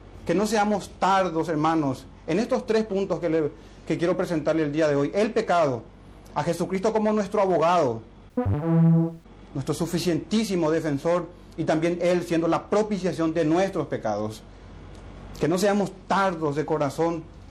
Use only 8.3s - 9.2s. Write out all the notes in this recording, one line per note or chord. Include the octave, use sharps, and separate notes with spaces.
B3
G2
D3
E3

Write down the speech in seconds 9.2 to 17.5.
nuestro suficientísimo defensor y también Él siendo la propiciación de nuestros pecados. Que no seamos tardos de corazón